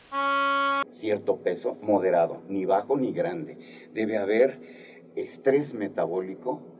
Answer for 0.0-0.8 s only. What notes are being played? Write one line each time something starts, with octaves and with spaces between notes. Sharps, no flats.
C#4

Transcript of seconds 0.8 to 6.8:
cierto peso, moderado, ni bajo ni grande. Debe haber estrés metabólico,